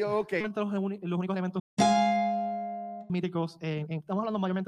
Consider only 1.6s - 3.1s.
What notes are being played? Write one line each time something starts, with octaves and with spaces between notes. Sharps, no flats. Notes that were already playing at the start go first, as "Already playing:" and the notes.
G#3 F5 G#5